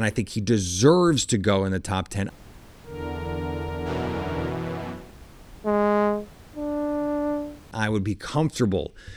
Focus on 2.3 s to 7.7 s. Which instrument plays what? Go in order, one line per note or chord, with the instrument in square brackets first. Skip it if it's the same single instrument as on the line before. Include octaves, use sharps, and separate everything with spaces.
[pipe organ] E2 D3 A#4
[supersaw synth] F#2 B2 E3
[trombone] G#3
D4